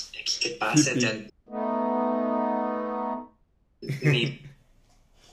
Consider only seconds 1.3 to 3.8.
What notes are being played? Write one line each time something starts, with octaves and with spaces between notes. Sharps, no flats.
A3 B3 D#4